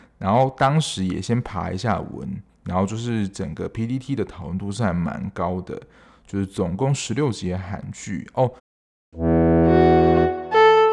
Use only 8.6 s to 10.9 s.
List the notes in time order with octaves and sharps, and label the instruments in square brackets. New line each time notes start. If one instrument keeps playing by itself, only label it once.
[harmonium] E2
[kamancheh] F#4
A4